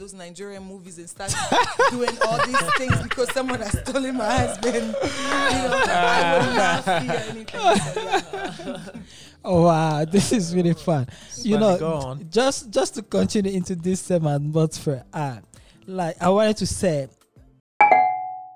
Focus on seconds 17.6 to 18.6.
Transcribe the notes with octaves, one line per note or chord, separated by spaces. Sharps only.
G#5
F#5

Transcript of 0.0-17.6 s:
those Nigerian movies and start doing all these things because someone has stolen my husband. You know, I would not fear anything. Oh wow, this is really fun. you know, just just to continue into this same atmosphere, uh, like I wanted to say,